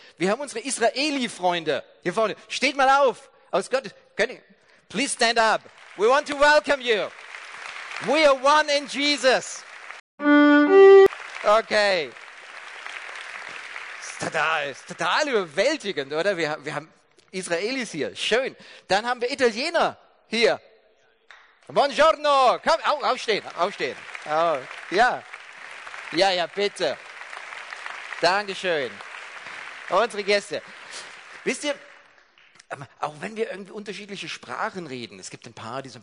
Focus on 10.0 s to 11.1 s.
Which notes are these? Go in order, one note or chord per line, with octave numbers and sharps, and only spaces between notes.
D4
G4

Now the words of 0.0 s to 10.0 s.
Wir haben unsere Israeli-Freunde hier vorne. Steht mal auf. Aus Gott. Please stand up. We want to welcome you. We are one in Jesus.